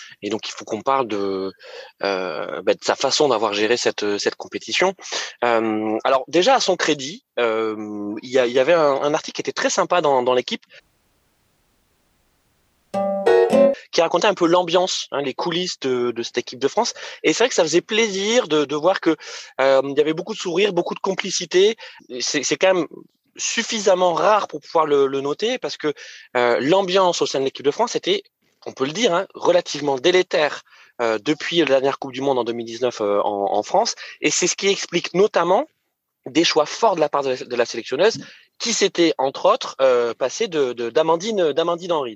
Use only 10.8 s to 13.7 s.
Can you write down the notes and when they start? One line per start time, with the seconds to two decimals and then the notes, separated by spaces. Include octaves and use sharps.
12.94 G3
13.26 F#4 A4 A#4 E5 F#5 G#5
13.50 F#3 A3 C4